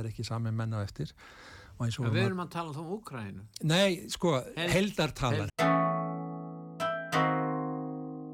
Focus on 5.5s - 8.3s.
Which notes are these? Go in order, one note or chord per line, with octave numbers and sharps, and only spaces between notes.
E3 A3 B3 C#4 C#5 G#5
E4 G5
D#3 A#3 C4 F#4 B4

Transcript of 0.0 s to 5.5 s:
verður ekki sami menna eftir við erum að tala þá um Úkrænu. Nei, sko, Held- heldartalan,